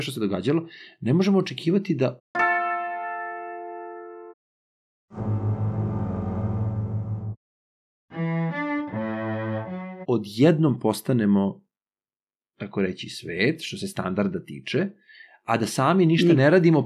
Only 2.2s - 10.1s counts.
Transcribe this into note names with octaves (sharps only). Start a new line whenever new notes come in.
F4 A4
G#1 F#2 A2
E3
D4
A2
F#3